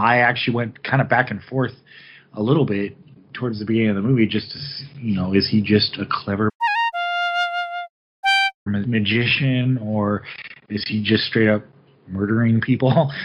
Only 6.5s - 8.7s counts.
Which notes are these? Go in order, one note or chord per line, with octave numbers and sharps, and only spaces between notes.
A#5
G#5
A#5
F5
G5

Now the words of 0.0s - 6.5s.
I actually went kind of back and forth a little bit towards the beginning of the movie just to you know is he just a clever